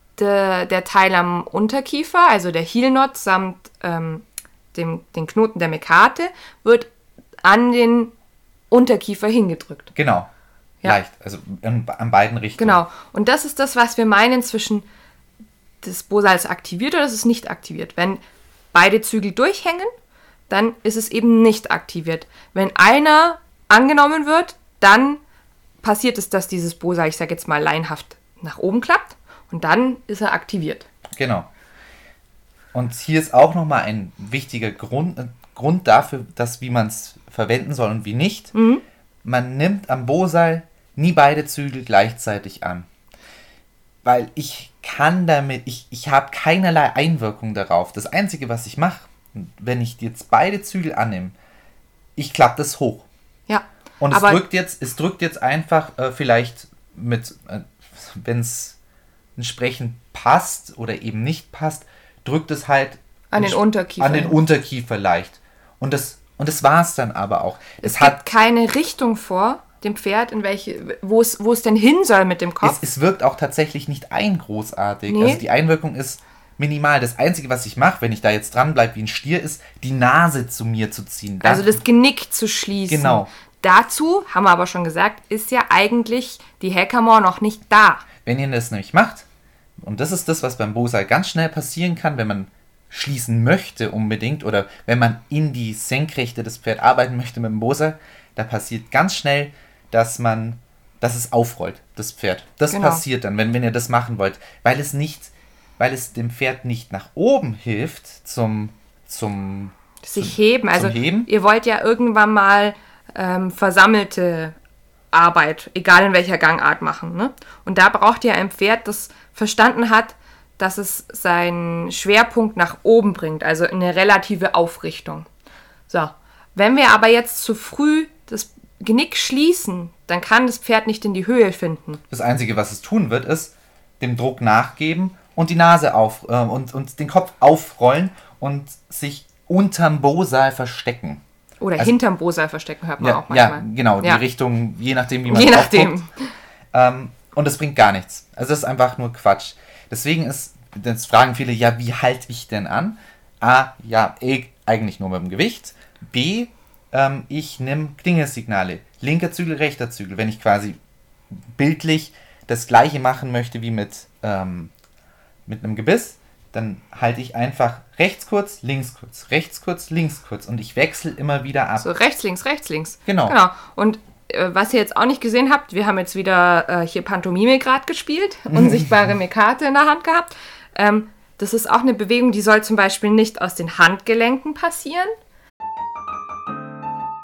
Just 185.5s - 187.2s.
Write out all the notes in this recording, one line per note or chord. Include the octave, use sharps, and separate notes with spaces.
A5
A#5
D6
D#6
D6
D6
D3 A3 C4 D#6
A5
A5